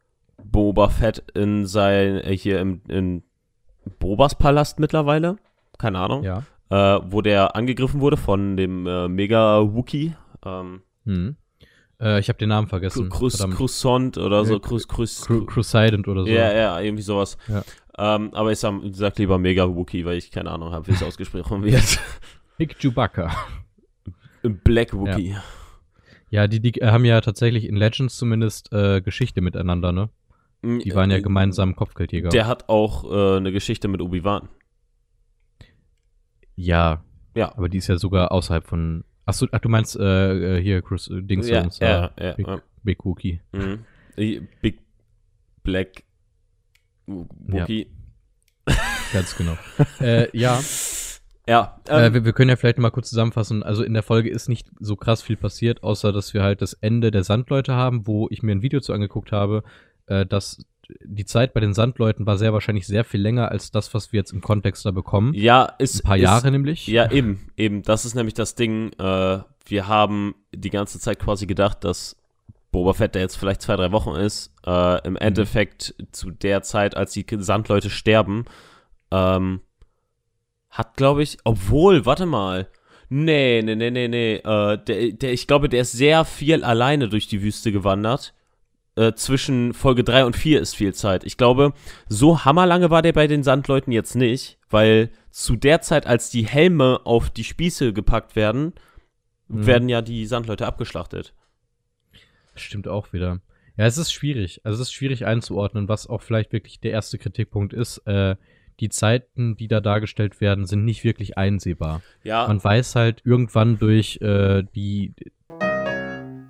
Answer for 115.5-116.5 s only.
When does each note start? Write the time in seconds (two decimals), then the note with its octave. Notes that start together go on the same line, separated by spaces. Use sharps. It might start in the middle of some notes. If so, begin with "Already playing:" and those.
Already playing: E3
115.61 C2 D#5
115.86 C3 C#5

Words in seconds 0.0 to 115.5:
Boba Fett in sein, äh, hier im, in Bobas Palast mittlerweile, keine Ahnung, Ja. Äh, wo der angegriffen wurde von dem äh, Mega-Wookie, ähm, Hm. Äh, ich habe den Namen vergessen. Crus, oder so, Äh, Crus, Crus, Cru Crusadent oder so. ja, ja, irgendwie sowas. Ja. Ähm, aber ich sag, sag lieber Mega-Wookie, weil ich keine Ahnung habe, wie es ausgesprochen wird. Big Chewbacca. Black Wookie. Ja, die, die äh, haben ja tatsächlich in Legends zumindest äh, Geschichte miteinander, ne? Die waren ja gemeinsam Kopfgeldjäger. Der hat auch äh, eine Geschichte mit Obi-Wan. Ja, Ja. aber die ist ja sogar außerhalb von. Achso, ach, du meinst äh, äh, hier Chris äh, Dings Ja, und, ja, ja, Big, ja. Big Wookie. Mhm. Big Black Wookie. Ganz genau. äh, ja, Ja. äh, ähm, wir, wir können ja vielleicht mal kurz zusammenfassen. Also in der Folge ist nicht so krass viel passiert, außer dass wir halt das Ende der Sandleute haben, wo ich mir ein Video zu angeguckt habe, äh, dass die Zeit bei den Sandleuten war sehr wahrscheinlich sehr viel länger als das, was wir jetzt im Kontext da bekommen. ja, ist Ein paar ist, Jahre nämlich. Ja, eben, eben. Das ist nämlich das Ding. Äh, wir haben die ganze Zeit quasi gedacht, dass Boba Fett, der jetzt vielleicht zwei, drei Wochen ist, äh, Mhm. im Endeffekt zu der Zeit, als die Sandleute sterben, ähm, hat, glaube ich, obwohl, warte mal. Nee, nee, nee, nee, nee. Äh, der, der, ich glaube, der ist sehr viel alleine durch die Wüste gewandert. Äh, zwischen Folge 3 und 4 ist viel Zeit. Ich glaube, so hammerlange war der bei den Sandleuten jetzt nicht, weil zu der Zeit, als die Helme auf die Spieße gepackt werden, Mhm. werden ja die Sandleute abgeschlachtet. Stimmt auch wieder. Ja, es ist schwierig. Also es ist schwierig einzuordnen, was auch vielleicht wirklich der erste Kritikpunkt ist. Äh, die Zeiten, die da dargestellt werden, sind nicht wirklich einsehbar. Ja, Man weiß halt irgendwann durch äh, die